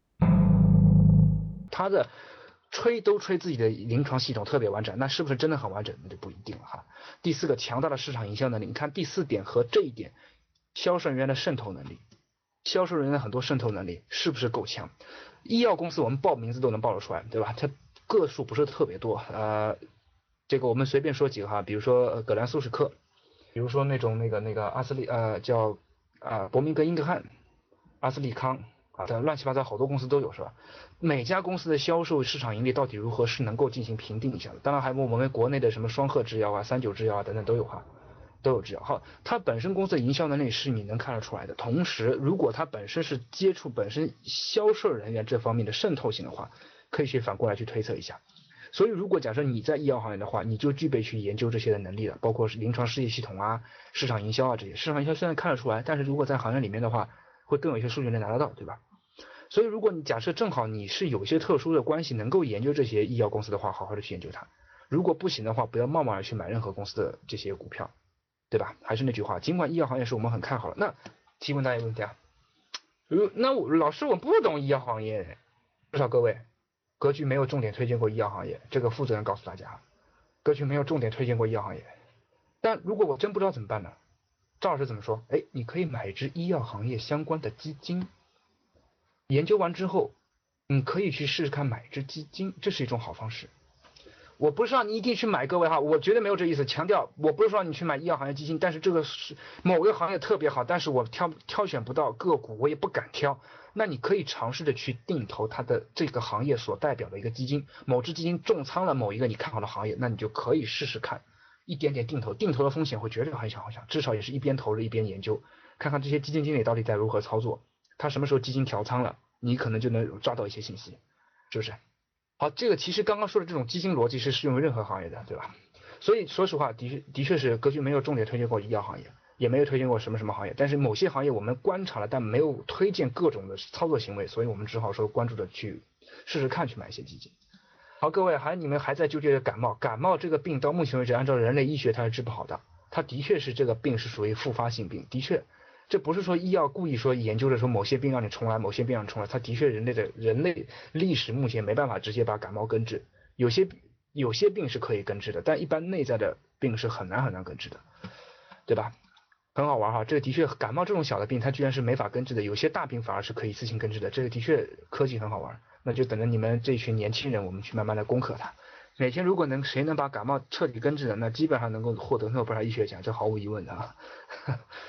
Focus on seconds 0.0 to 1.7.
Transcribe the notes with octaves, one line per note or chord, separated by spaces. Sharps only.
G#1 E3 F#3 G#3